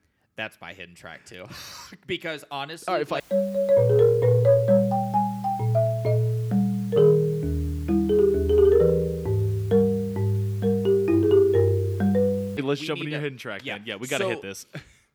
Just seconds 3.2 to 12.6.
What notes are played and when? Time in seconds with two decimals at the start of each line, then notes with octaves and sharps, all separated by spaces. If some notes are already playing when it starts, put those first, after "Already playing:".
3.31 G3 C#5
3.55 C#5
3.69 C#5
3.77 A#2 B4
3.90 G#4
3.99 A#4
4.22 A#2 B4
4.45 C#5
4.68 G3 C#5
4.91 G5
5.14 G3 G#5
5.44 G5
5.59 A#2
5.75 E5
6.05 A#2 D#5
6.51 G3
6.92 A#4
6.96 D#3 G#4
7.43 D#2
7.88 G3 E4
8.09 G#4
8.19 G4
8.34 D#2
8.50 G#4
8.58 G4
8.65 G#4
8.72 A#4
8.80 E3 B4
9.26 G#2
9.71 G3 A#4
10.16 G#2
10.62 G3 A#4
10.85 G4
11.08 G2 E4
11.23 G#4
11.31 G4
11.54 G2 A#4
12.00 G3
12.15 B4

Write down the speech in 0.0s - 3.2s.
that's my hidden track too. because honestly, All right, fine.